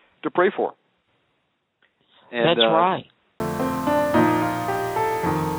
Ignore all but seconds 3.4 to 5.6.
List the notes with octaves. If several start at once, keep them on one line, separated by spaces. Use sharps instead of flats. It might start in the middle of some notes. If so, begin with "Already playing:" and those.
Already playing: F2 D3 F3 A3
C4
D4
A#2 F3 D#4
F4
G4
A4
F2 D#3